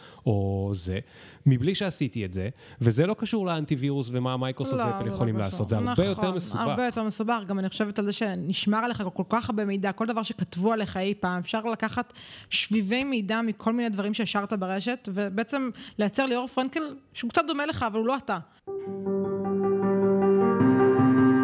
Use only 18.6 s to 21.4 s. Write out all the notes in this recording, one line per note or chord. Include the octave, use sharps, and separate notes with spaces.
G4
G3
G3
G3
G4
G4
G3
G3
G4
A#3
C3
G4
C3
C3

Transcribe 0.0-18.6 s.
או זה, מבלי שעשיתי את זה, וזה לא קשור לאנטיווירוס ומה מייקרוסופט לא, ואפל לא יכולים קשור. לעשות, זה הרבה נכון, יותר מסובך. הרבה יותר מסובך, גם אני חושבת על זה שנשמר עליך כל כך הרבה מידע, כל דבר שכתבו עליך אי פעם, אפשר לקחת שביבי מידע מכל מיני דברים שהשארת ברשת, ובעצם לייצר ליאור פרנקל שהוא קצת דומה לך, אבל הוא לא אתה.